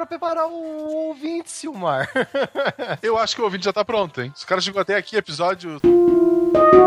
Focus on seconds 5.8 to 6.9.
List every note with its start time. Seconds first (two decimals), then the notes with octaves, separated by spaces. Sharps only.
5.84 F4
6.08 E4
6.55 D#5
6.73 F#4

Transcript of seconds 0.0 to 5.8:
preparar o ouvinte, Silmar. eu acho que o ouvinte já tá pronto, hein? Se o cara chegou até aqui, episódio